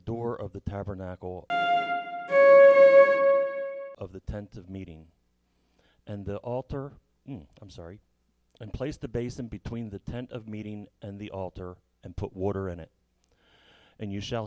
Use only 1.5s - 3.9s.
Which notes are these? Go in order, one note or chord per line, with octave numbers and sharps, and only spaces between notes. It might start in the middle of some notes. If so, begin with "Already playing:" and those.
Already playing: F5
C#5
C#5